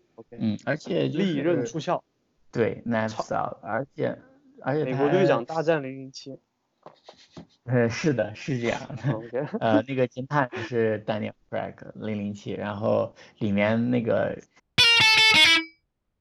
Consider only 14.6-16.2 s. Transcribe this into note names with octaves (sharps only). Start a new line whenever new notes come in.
B4
A#4
A4
A4
D#4
E4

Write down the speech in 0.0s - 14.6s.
OK，嗯，而且利刃出鞘，对 Knives Out，而且 而且美国队长大战零零七。呃是的是这样的。OK，呃，那个侦探是 Daniel Craig 零零七，然后里面那个